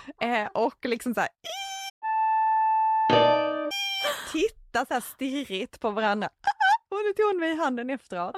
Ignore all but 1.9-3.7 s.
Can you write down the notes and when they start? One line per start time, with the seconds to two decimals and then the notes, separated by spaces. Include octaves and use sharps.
2.03 A5
3.10 D#4 D5